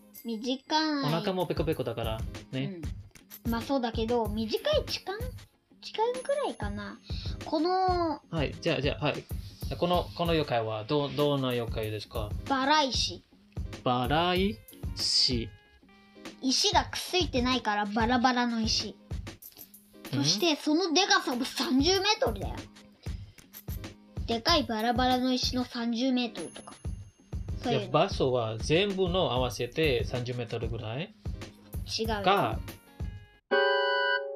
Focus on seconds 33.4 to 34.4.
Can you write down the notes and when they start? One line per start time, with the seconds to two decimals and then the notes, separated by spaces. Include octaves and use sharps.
33.51 G4 G#4 C#5 B5 F#6 G6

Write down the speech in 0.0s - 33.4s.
短い。お腹もペコペコだから、ね。うん。まあそうだけど、短い時間？時間くらいかな。このはい、じゃあ、じゃあ、はい。この、この妖怪は、ど、どんな妖怪ですか？バラ石。バライシ。石がくっついてないからバラバラの石。そしてそのでかさも30メートルだよ。でかいバラバラの石の30メートルとか。そういう場所は全部の合わせて30メートルぐらい 違うよ。か、